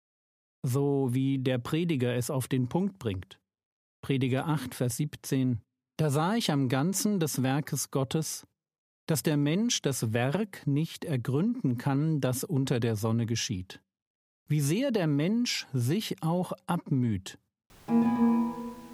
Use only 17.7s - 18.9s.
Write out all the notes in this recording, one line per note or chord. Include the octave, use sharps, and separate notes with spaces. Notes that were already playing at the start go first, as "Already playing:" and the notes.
E3 A#3
E3 B3
A#3